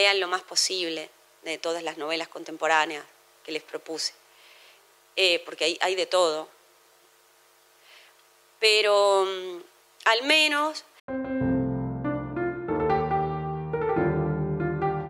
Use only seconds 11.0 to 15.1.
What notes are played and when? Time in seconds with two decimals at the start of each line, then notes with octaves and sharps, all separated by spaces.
11.08 C4
11.24 C4
11.41 C2 C3 F3 A3
12.04 D4
12.36 F4
12.68 D#2 D#3 A#3 A4
12.80 A4
12.90 G4
13.11 G4
13.73 A#4
13.81 A4
13.89 G4
13.96 D#2 D3 G3 F4
14.60 F4
14.82 G4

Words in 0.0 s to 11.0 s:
lean lo más posible de todas las novelas contemporáneas que les propuse, eh, porque hay, hay de todo. Pero mm, al menos